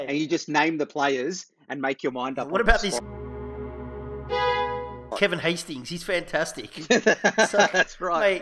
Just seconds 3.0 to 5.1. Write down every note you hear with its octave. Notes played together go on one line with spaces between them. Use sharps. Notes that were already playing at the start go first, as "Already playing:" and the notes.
Already playing: C#2 B2 G#3
G#4 B4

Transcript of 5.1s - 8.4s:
Kevin Hastings? He's fantastic. That's right.